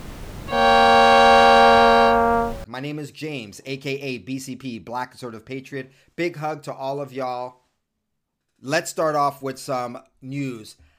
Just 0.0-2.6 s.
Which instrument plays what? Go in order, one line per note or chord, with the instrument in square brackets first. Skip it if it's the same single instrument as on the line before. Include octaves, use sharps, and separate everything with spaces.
[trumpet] A#3 [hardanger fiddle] C#5 G5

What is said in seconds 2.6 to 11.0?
My name is James, aka BCP, Black Sort of Patriot. Big hug to all of y'all. Let's start off with some news.